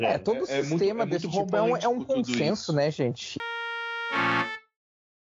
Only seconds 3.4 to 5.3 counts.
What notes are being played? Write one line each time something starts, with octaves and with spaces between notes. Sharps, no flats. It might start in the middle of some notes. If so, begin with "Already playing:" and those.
Already playing: A#4
A#2 F3 A3 C#4 A4